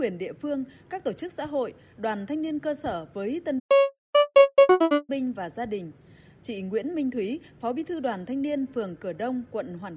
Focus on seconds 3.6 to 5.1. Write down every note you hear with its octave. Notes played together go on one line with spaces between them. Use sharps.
C#5
D5
C#5
C#5
F#4
E4
D4